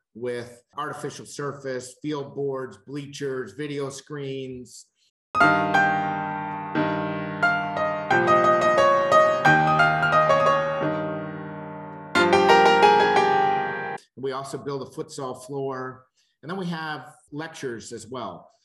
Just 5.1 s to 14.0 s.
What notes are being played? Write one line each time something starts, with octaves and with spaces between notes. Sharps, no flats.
D#6
G2 D#3 F5 F6
G5 G6
G2 D#3
F5 F6
D#5 D#6
C2 A#2 F3 G5 G6
D#5 D#6
D#5 D#6
D#5 D#6
C#5 C#6
D#5 D#6
D#2 D#3 G5 G6
D#6
F5 F6
F6
D#5 D#6
C#5 C#6
D#6
C#5 C#6
G2 D#3
G2 F3 F4 F5
G4 G5
A#4 A#5
A#4 A#5
G#4 G#5
G#4 G#5
G4 G5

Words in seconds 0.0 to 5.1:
with artificial surface, field boards, bleachers, video screens.